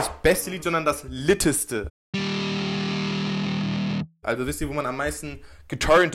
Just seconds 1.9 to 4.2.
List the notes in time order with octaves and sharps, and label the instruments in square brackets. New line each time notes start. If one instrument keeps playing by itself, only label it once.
[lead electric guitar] D#2 G3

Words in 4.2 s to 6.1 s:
Also wisst ihr, wo man am meisten geturnt